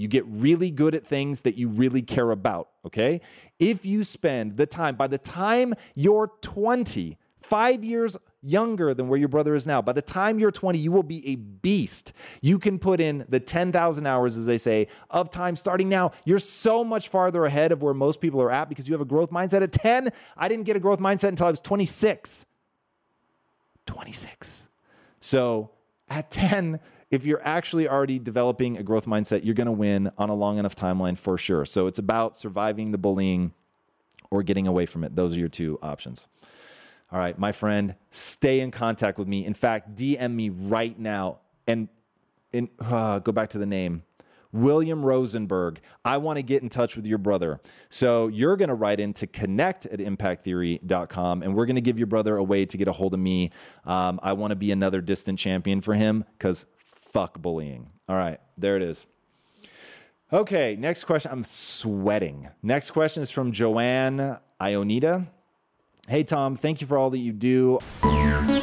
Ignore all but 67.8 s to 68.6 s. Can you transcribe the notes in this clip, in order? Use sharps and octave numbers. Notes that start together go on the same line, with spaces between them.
D2 A3 B5
C#4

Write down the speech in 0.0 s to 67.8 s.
You get really good at things that you really care about, okay? If you spend the time, by the time you're 20, five years younger than where your brother is now, by the time you're 20, you will be a beast. You can put in the 10,000 hours, as they say, of time starting now. You're so much farther ahead of where most people are at because you have a growth mindset at 10. I didn't get a growth mindset until I was 26. 26. So at 10, if you're actually already developing a growth mindset, you're going to win on a long enough timeline for sure. So it's about surviving the bullying or getting away from it. Those are your two options. All right, my friend, stay in contact with me. In fact, DM me right now and in, uh, go back to the name. William Rosenberg, I want to get in touch with your brother. So you're going to write in to connect at impacttheory.com and we're going to give your brother a way to get a hold of me. Um, I want to be another distant champion for him because fuck bullying. All right, there it is. Okay, next question. I'm sweating. Next question is from Joanne Ionita. Hey, Tom, thank you for all that you do.